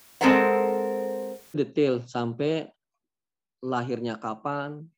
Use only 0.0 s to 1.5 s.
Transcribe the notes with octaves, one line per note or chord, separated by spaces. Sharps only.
G#3 C4 A4 A#4 C5 F#5